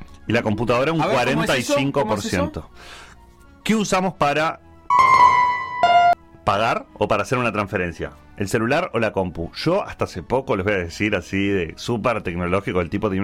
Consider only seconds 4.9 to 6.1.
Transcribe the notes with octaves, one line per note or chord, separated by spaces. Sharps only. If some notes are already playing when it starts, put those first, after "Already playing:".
Already playing: B5 C#6
C6
C6
B5
F5